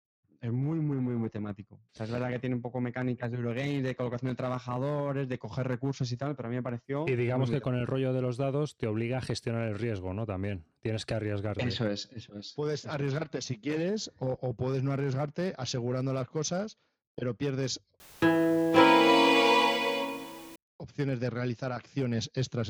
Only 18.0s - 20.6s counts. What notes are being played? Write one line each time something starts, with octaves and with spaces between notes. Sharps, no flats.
E3
A#3 C4 C#4 E4 A#4 B4